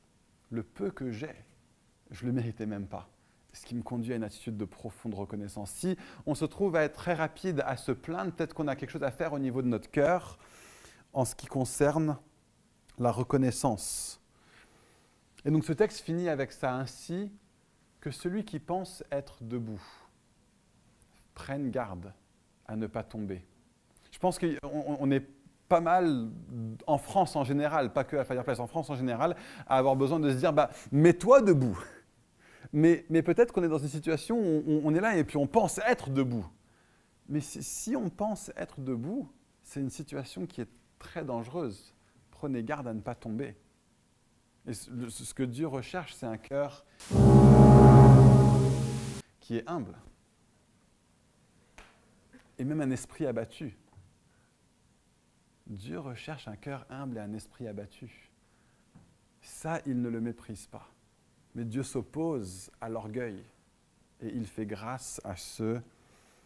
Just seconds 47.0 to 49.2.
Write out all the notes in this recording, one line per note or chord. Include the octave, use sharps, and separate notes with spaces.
C2 A2 C#3 G#3